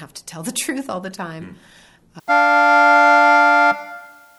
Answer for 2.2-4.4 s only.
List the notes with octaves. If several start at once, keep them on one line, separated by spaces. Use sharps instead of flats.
D4 F5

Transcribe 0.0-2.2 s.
to have to tell the truth all the time. Mm.